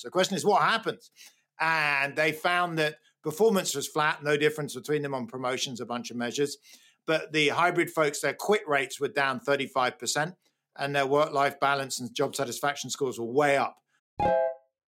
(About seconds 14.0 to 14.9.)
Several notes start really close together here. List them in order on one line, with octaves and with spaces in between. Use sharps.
G#5 F5 C5 E5